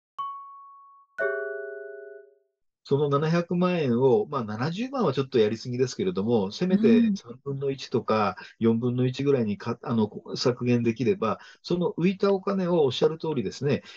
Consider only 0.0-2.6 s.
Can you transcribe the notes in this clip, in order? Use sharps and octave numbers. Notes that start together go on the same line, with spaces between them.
C#6
G4 G#4 C#5 E5 F#6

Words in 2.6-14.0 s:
その700万円を、まあ70万はちょっとやりすぎですけれども、せめて3分の1とか4分の1ぐらいにか、あの、削減できれば、その浮いたお金をおっしゃる通りですね、